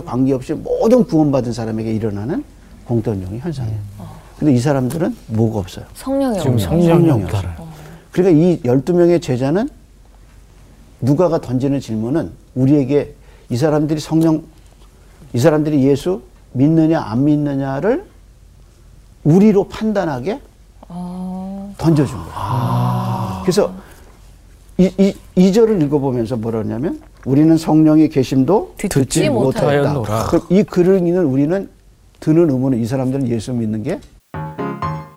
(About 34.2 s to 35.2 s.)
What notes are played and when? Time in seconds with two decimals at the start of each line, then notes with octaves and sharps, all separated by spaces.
34.34 D#2
34.58 C#3 F3 G#3
34.82 D#2 C6